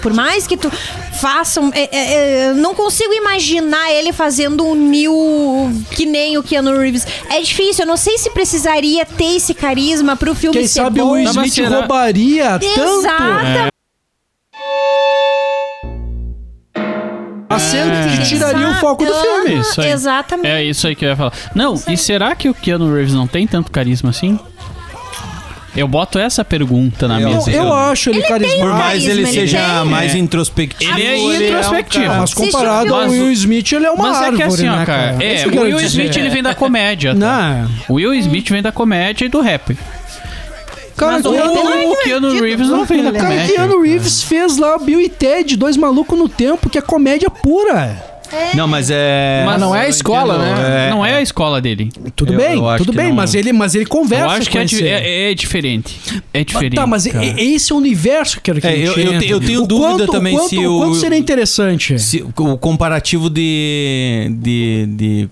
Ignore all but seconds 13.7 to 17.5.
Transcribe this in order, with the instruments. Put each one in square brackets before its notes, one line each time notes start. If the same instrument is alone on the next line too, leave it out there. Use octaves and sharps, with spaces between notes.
[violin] C#5 A5
[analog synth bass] A#1
[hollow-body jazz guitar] G#3 A3 F4 A4 B4 D#5